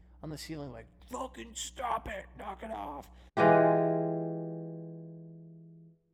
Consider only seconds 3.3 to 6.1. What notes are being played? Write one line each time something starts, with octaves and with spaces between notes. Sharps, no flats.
E3 G#3 F4 G4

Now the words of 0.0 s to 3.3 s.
on the ceiling like fucking stop it, knock it off.